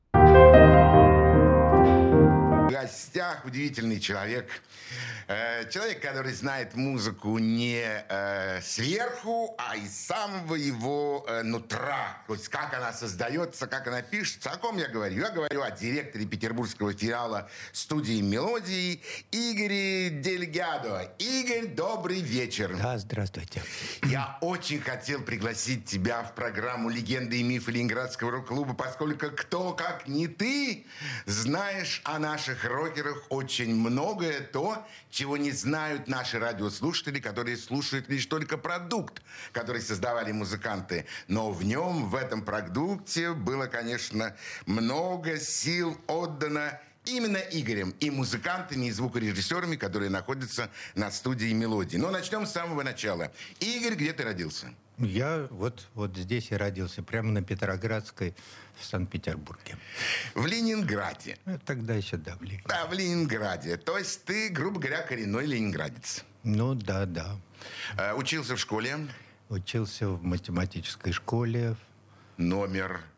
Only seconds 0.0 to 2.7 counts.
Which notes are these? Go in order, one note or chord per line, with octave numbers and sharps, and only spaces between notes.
D#2 G4
C5
D#3 C4 D#5
F5
D#2
D#3 C4
F2 G4
D#3 A#3
D#4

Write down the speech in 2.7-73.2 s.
гостях удивительный человек. Э, человек, который знает музыку не э, сверху, а из самого его э, нутра. То есть как она создается, как она пишется. О ком я говорю? Я говорю о директоре петербургского филиала студии «Мелодии» Игорь Игоре Дельгадо. Игорь, добрый вечер. Да, здравствуйте. Я очень хотел пригласить тебя в программу «Легенды и мифы Ленинградского рок-клуба», поскольку кто, как не ты, знаешь о наших рокерах очень многое, то, чего не знают наши радиослушатели, которые слушают лишь только продукт, который создавали музыканты. Но в нем, в этом продукте было, конечно, много сил отдано именно Игорем и музыкантами, и звукорежиссерами, которые находятся на студии «Мелодии». Но начнем с самого начала. Игорь, где ты родился? Я вот, вот здесь и родился, прямо на Петроградской в Санкт-Петербурге. В Ленинграде? Ну, тогда еще, да, в Ленинграде. Да, в Ленинграде. То есть ты, грубо говоря, коренной ленинградец? Ну, да, да. А, учился в школе? Учился в математической школе. Номер?